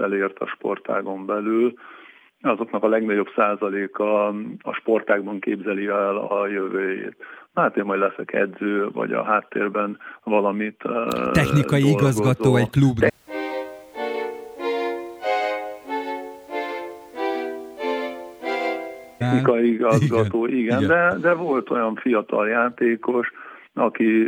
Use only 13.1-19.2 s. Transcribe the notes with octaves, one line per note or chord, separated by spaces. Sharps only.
D#4 G4 C5
A#3 D4 F#4 A4
C#4 F4 A#4
D#4 G#4 C5 D#5 F#5
C#4 F#4 A4
D4 F4 A4 C5
B3 E4 G4
C4 F4 A4 D5
B3 E4 G4 C5 F5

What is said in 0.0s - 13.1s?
elért a sportágon belül, azoknak a legnagyobb százaléka a sportákban képzeli el a jövőjét. Hát én majd leszek edző, vagy a háttérben valamit Technikai dolgozó. igazgató egy klubnál.